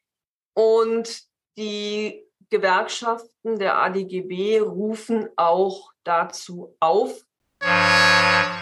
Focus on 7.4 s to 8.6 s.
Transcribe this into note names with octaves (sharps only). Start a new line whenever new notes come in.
G2 F3 C#5